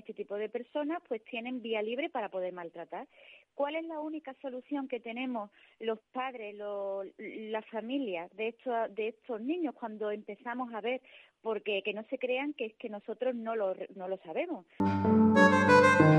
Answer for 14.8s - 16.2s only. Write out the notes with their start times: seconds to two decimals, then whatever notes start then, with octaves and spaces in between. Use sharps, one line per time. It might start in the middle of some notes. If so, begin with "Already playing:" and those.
Already playing: G2
15.04 A3
15.36 G2 C#5
15.51 C5
15.68 D3 B4
15.83 C5
15.99 D#3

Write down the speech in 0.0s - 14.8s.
Este tipo de personas pues tienen vía libre para poder maltratar. ¿Cuál es la única solución que tenemos los padres, los, las familias de estos, de estos niños cuando empezamos a ver porque que no se crean que es que nosotros no lo, no lo sabemos.